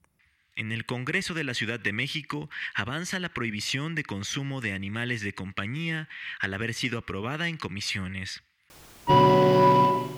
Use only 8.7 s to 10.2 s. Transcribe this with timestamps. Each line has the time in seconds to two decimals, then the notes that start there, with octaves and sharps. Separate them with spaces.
9.09 B2 D3 F#3 B5